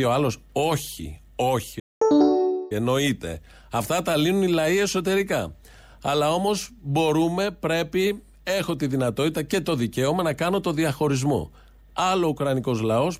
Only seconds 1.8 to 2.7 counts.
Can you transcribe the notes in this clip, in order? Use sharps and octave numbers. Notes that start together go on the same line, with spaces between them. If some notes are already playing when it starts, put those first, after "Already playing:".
A4
D4
F#4